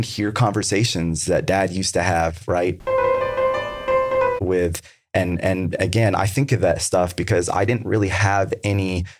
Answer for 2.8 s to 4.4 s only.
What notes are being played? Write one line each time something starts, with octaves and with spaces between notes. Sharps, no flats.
C5
B4
C5
C5
D5
C5
D5
C5
C5
B4